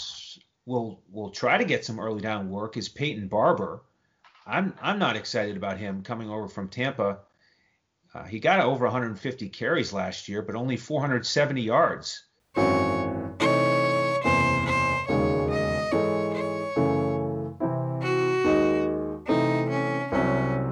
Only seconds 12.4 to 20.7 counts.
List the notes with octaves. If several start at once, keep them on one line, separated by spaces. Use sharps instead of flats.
G#1 F#2 E3 C4 F#4 C#5
C3 E3 A3 D#4 C#5
F#1 E2 C3 C5
C5
E1 D#2 C#3 G#3 C#5
D#5
G#2 E3 G#3 D#4 A4 C#5
C#5
F#2 C#3 E3 A3
C3 E3 C4 E4
F#4
D#2 D#3 G#3 D#4
C3 E3 A3 C4 D#4
C#4
C2 C3 F#3 C#4